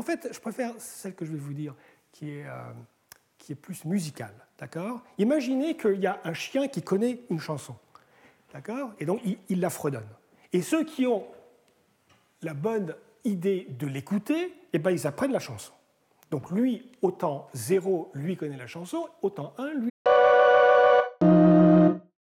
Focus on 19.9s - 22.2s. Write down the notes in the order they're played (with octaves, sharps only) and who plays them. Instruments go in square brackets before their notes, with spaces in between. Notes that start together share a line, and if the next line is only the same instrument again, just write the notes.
[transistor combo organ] B4 C#5 D5 F#5
F3 D#4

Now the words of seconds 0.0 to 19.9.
en fait, je préfère celle que je vais vous dire, qui est qui est plus musical. D'accord? Imaginez qu'il y a un chien qui connaît une chanson. D'accord? Et donc, il, la fredonne. Et ceux qui ont la bonne idée de l'écouter, eh ben, ils apprennent la chanson. Donc, lui, autant 0, lui connaît la chanson, autant 1, lui